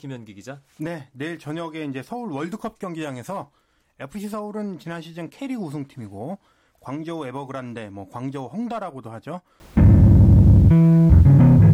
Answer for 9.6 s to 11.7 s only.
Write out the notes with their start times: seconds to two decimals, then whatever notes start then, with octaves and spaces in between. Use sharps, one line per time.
9.77 G#1 C#2 F#2 A2
10.71 E3
11.10 C2 F2
11.25 G2 C#3
11.39 C3 E3 B3
11.58 G#2 D3 E3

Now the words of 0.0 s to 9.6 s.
김현기 기자. 네, 내일 저녁에 이제 서울 월드컵 경기장에서 FC 서울은 지난 시즌 K리그 우승팀이고 광저우 에버그란데 뭐 광저우 헝다라고도 하죠.